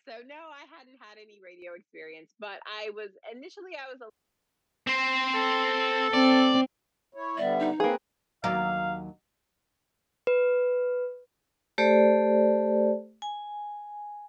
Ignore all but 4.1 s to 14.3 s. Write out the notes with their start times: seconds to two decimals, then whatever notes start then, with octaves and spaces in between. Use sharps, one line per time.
4.87 C4 C5
5.34 A4
6.14 C4 D5
7.14 E4 C#5
7.38 D3 G3 B3 D5 E5
7.59 D#4
7.80 A#3 C4 G#4 B4 F5
8.44 D#2 F#3 D5 F5
10.27 B4
11.78 A3 G4 A4 C5 D5
13.22 G#5